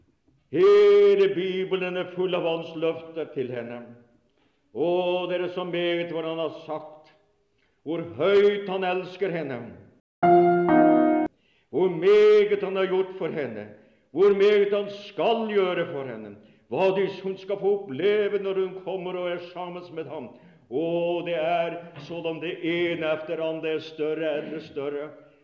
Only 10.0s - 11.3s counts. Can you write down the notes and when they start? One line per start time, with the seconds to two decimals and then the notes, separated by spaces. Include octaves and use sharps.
10.23 F3 F5
10.69 B3 D#4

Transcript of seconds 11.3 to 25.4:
hvor meget han har gjort for henne, hvor meget han skal gjøre for henne, hva hun skal få oppleve når hun kommer og er sammen med ham. Å, det er sådan det ene efter andre er større eller større.